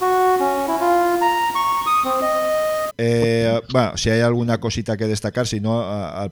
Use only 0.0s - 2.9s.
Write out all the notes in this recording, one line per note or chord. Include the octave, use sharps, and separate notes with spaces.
F#4
C#4
E4
F4
A#5
C#6
D#6
C4
D#5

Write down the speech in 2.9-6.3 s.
eh, bueno, si hay alguna cosita que destacar, si no, al